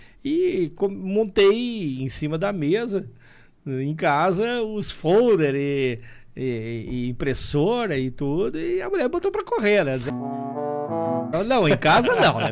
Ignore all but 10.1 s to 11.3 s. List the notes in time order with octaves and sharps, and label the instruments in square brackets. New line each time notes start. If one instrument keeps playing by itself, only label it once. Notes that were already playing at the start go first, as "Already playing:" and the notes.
Already playing: [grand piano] B2
[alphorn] C#3
D3
[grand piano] A2 [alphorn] E3
[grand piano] B2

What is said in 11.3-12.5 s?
Não, em casa não, né?